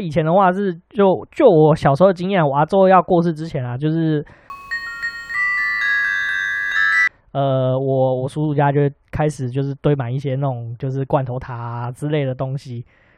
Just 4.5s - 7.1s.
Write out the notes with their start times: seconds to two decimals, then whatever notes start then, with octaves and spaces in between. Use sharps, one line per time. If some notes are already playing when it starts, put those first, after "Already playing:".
Already playing: C#6
4.71 A#6
4.87 F6
5.03 A#6
5.30 A#6
5.34 D6 B6
5.58 A6
5.81 G6 G#6
6.05 G6
6.29 G6
6.72 G#6
6.75 E6 A6
6.92 B6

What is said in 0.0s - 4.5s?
以前的话是就就我小时候的经验，我阿周要过世之前啊，就是。